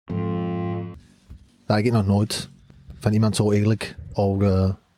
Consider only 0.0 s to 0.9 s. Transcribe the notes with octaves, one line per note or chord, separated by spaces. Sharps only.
F2 G#2 D3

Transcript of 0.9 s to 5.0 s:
Dat heb ik nog nooit van iemand zo eerlijk horen,